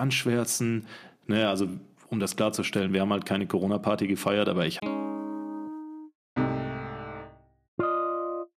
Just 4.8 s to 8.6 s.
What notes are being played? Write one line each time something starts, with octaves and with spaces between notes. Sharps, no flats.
G#3 C#4 D#4
C2 G#2 C3 A3
F4 D5 D#5